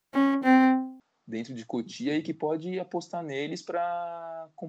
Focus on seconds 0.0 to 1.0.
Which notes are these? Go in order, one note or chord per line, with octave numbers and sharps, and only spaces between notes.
C#4
C4